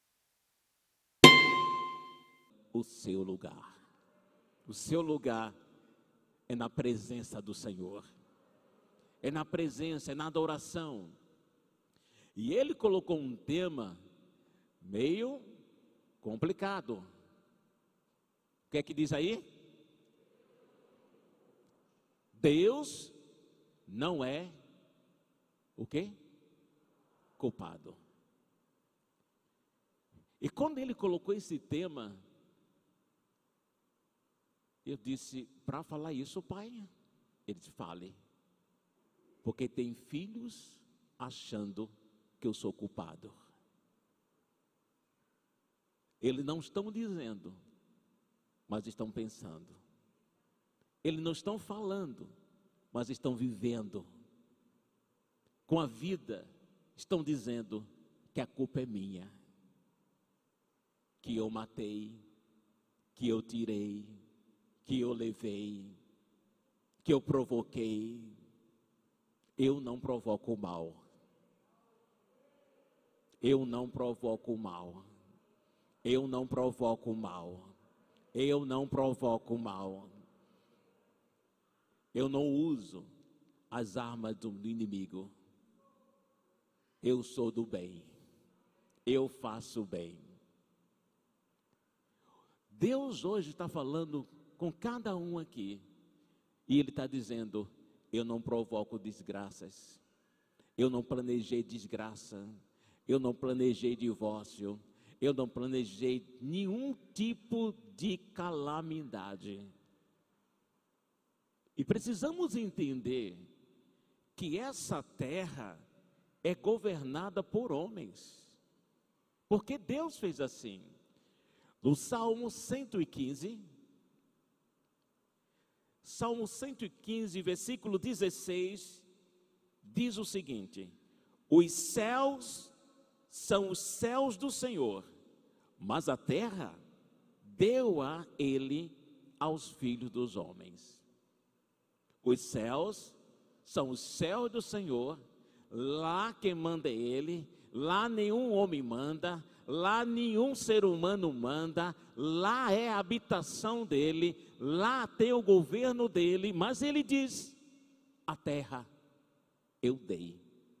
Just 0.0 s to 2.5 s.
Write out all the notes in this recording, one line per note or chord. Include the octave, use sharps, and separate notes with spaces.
C6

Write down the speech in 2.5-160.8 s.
o seu lugar. O seu lugar é na presença do Senhor é na presença, é na adoração. E ele colocou um tema meio complicado. O que é que diz aí? Deus não é o quê? Culpado. E quando ele colocou esse tema, eu disse, para falar isso, pai, ele disse, fale porque tem filhos achando que eu sou culpado. Eles não estão dizendo, mas estão pensando. Eles não estão falando, mas estão vivendo. Com a vida, estão dizendo que a culpa é minha, que eu matei, que eu tirei, que eu levei, que eu provoquei, Eu não provoco o mal. Eu não provoco o mal. Eu não provoco o mal. Eu não provoco o mal. Eu não uso as armas do inimigo. Eu sou do bem. Eu faço bem. Deus hoje está falando com cada um aqui. E Ele está dizendo: Eu não provoco desgraças. Eu não planejei desgraça. Eu não planejei divórcio. Eu não planejei nenhum tipo de calamidade. E precisamos entender que essa terra é governada por homens. Porque Deus fez assim. No Salmo 115, Salmo 115, versículo 16, diz o seguinte: Os céus são os céus do Senhor, mas a terra deu a ele aos filhos dos homens. Os céus são os céus do Senhor, lá quem manda é Ele, lá nenhum homem manda, lá nenhum ser humano manda, lá é a habitação dele, lá tem o governo dele, mas ele diz: a terra eu dei